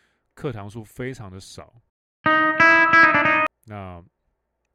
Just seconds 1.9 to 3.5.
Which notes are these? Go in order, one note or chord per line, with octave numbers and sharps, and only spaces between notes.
D#4
E4
E4
D#4
D4
D#4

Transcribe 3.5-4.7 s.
那